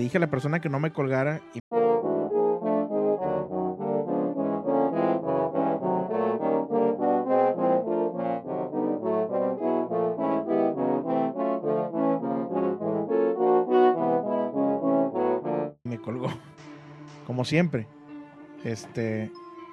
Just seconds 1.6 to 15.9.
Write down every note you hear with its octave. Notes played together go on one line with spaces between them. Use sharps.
G2 D3 F3 A#3
G#2 E3 A3 D4 F#4
F3 A#3 D#4 G#4
F3 A3 D4
D#3 G#3 C4 D#4 G#4
D#2 D3 F#3
F#2 D#3 F#3
D3 G3 A#3
C#3 F3 G#3 B3 D4
G#2 E3 G#3 C#4
F2 D3 F3 A#3 C#4
A2 E3 G#3 C4 F4
F#2 C#3 E3
G2 E3 G#3 C#4
D2 C3 D#3 F#3
A#2 F#3 A3
F#2 D#3 G3 A#3 C#4
D#2 D3 G3 A#3 D4
B2 G3 B3 D4 F#4
B2 G#3 C4
A#2 F3 G#3 C4 E4
F3 A3 D4 F4 A#4
A#2 F3 A#3 C#4
F2 C3 D#3 F#3
F#2 D3 G3 B3 D#4
A2 F#3 A3
B2 G3 C4
B2 F#3 B3 E4 G#4
A#2 F3 A3
G#2 E3 A3 C#4 E4
D#3 G#3 B3 E4 G4
E2 C#3 F#3 B3 D#4
C3 E3 A3 C4
F#3 A3 C#4 F4
D3 F3 A3
E3 A3 C#4
D#2 C#3 F3 A#3
G#2 F3 G#3 C#4 F#4
A2 E3 G#3
F#3 A#3 C#4 F4 A4
F3 A#3 D4 F#4
F#3 B3 D#4 F#4
C3 E3 G#3 B3
B2 G#3 B3 E4
F#2 C#3 F3 G#3 C#4
C3 E3 A3 C#4
A2 F#3 B3
D2 D3 F3 A#3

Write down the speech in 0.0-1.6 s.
dije a la persona que no me colgara y